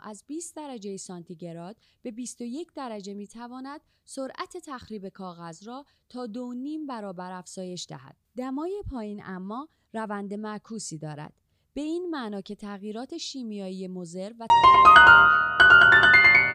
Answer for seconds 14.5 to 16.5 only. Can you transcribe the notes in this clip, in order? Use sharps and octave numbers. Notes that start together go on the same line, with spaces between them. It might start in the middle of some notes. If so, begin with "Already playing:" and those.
Already playing: A#5
C6
C6
D#6
F#6
F6
F#6
F6
F#6
A6
F#6
C7
C7
C#7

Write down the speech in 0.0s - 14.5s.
از 20 درجه سانتیگراد به 21 درجه می تواند سرعت تخریب کاغذ را تا دو نیم برابر افزایش دهد. دمای پایین اما روند معکوسی دارد. به این معنا که تغییرات شیمیایی مضر و